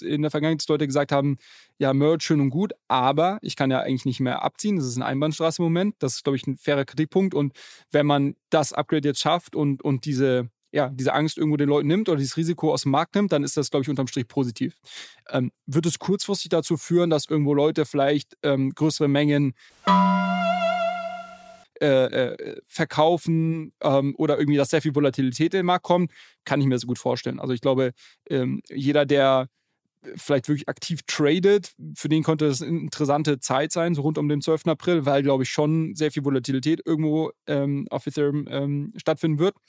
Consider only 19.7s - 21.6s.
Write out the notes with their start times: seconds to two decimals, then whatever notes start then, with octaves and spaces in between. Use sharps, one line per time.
19.87 F#3 F5 B5 D6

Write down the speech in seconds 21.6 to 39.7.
äh, äh, verkaufen ähm, oder irgendwie, dass sehr viel Volatilität in den Markt kommt? Kann ich mir so gut vorstellen. Also ich glaube, ähm, jeder, der vielleicht wirklich aktiv tradet, für den konnte das eine interessante Zeit sein, so rund um den 12. April, weil, glaube ich, schon sehr viel Volatilität irgendwo ähm, auf Ethereum ähm, stattfinden wird